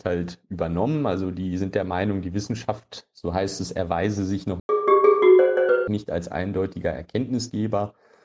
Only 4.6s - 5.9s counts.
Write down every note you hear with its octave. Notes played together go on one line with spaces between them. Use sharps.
G#4
G4
G#4
F#4
C5
C5
B4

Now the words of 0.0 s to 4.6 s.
halt übernommen also die sind der Meinung die Wissenschaft so heißt es erweise sich noch